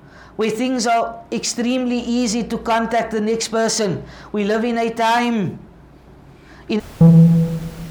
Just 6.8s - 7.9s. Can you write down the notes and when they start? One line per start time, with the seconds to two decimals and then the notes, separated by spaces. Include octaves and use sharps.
7.01 E3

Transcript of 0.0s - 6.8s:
where things are extremely easy to contact the next person. We live in a time, in